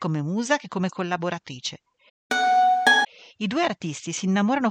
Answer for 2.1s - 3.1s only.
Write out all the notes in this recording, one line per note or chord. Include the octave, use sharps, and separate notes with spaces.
F#5
G#5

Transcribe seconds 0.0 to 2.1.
come musa che come collaboratrice.